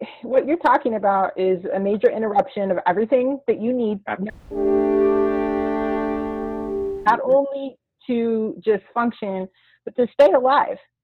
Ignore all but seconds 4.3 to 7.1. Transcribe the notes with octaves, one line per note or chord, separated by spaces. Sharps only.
A3 D4 G4